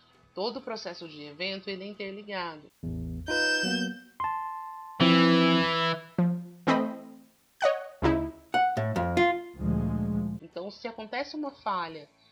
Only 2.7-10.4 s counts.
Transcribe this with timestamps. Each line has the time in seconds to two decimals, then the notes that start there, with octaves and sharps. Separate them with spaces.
2.83 A1 E2
3.28 D#4 F4 B4 G6 E7
3.63 F#3 A#3 B3
4.20 A5 C6
5.01 E3 F3 C4 E4
6.18 F3
6.67 E3 A3 C4 D#5 B5
7.61 C#5 D#5 F#5 F#6
8.02 D2 C#3 D#4 E4
8.54 F#5
8.77 A2
8.96 F2
9.17 F4
9.58 D2 A#2 F3 G#3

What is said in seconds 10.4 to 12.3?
Então, se acontece uma falha